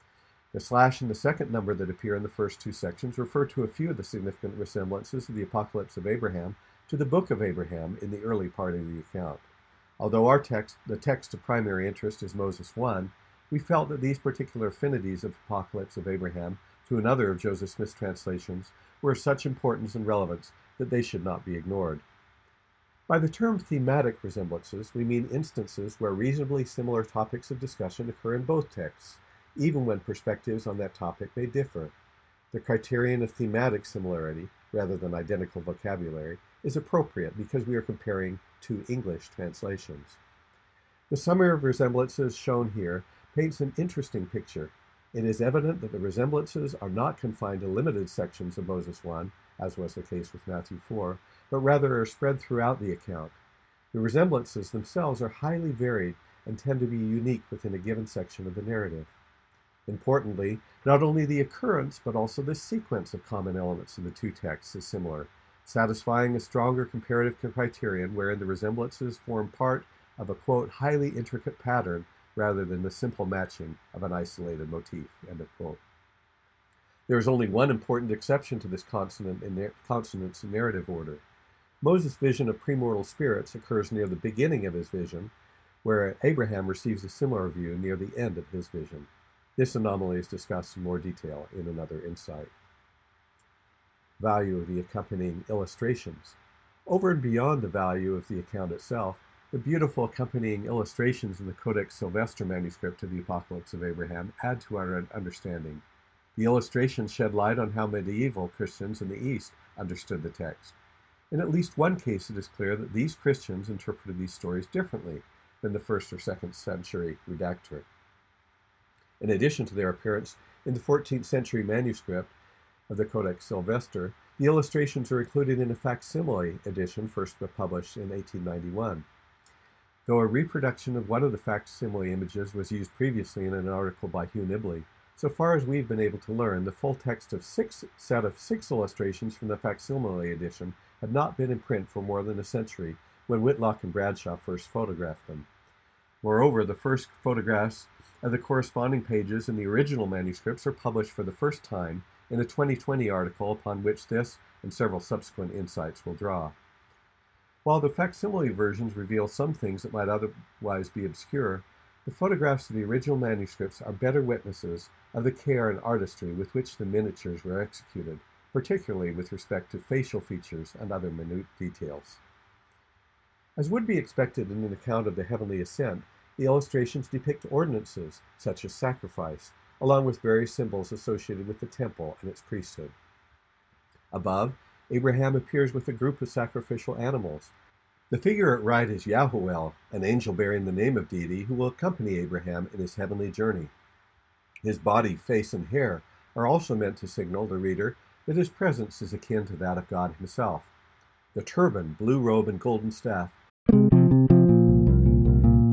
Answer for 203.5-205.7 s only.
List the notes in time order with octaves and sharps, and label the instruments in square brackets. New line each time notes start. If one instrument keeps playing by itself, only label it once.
[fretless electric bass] A#3
C3 G#3
C3 F3
C3
C3 F3
A#2
C2
C2
A#2
C2
A#2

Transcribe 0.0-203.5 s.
The slash and the second number that appear in the first two sections refer to a few of the significant resemblances of the Apocalypse of Abraham to the Book of Abraham in the early part of the account. Although our text, the text of primary interest is Moses 1, we felt that these particular affinities of Apocalypse of Abraham to another of Joseph Smith's translations were of such importance and relevance that they should not be ignored. By the term thematic resemblances, we mean instances where reasonably similar topics of discussion occur in both texts, even when perspectives on that topic may differ. The criterion of thematic similarity, rather than identical vocabulary, is appropriate because we are comparing two English translations. The summary of resemblances shown here paints an interesting picture. It is evident that the resemblances are not confined to limited sections of Moses 1, as was the case with Matthew 4, but rather are spread throughout the account. The resemblances themselves are highly varied and tend to be unique within a given section of the narrative. Importantly, not only the occurrence, but also the sequence of common elements in the two texts is similar, satisfying a stronger comparative criterion wherein the resemblances form part of a quote, highly intricate pattern rather than the simple matching of an isolated motif. There is only one important exception to this consonant in consonance in narrative order. Moses' vision of premortal spirits occurs near the beginning of his vision, where Abraham receives a similar view near the end of his vision. This anomaly is discussed in more detail in another insight. Value of the accompanying illustrations. Over and beyond the value of the account itself, the beautiful accompanying illustrations in the Codex Silvestre manuscript of the Apocalypse of Abraham add to our understanding. The illustrations shed light on how medieval Christians in the East understood the text. In at least one case, it is clear that these Christians interpreted these stories differently than the first or second century redactor. In addition to their appearance in the 14th century manuscript of the Codex Silvestre, the illustrations are included in a facsimile edition first published in 1891. Though a reproduction of one of the facsimile images was used previously in an article by Hugh Nibley, so far as we've been able to learn, the full text of six set of six illustrations from the facsimile edition had not been in print for more than a century when Whitlock and Bradshaw first photographed them. Moreover, the first photographs of the corresponding pages in the original manuscripts are published for the first time in a 2020 article upon which this and several subsequent insights will draw. While the facsimile versions reveal some things that might otherwise be obscure, the photographs of the original manuscripts are better witnesses of the care and artistry with which the miniatures were executed, particularly with respect to facial features and other minute details. As would be expected in an account of the heavenly ascent, the illustrations depict ordinances, such as sacrifice, along with various symbols associated with the temple and its priesthood. Above, Abraham appears with a group of sacrificial animals, the figure at right is Yahoel, an angel bearing the name of deity who will accompany Abraham in his heavenly journey. His body, face, and hair are also meant to signal the reader that his presence is akin to that of God himself. The turban, blue robe, and golden staff